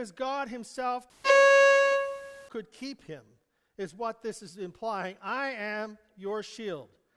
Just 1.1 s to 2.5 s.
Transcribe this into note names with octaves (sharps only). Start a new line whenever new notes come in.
C#5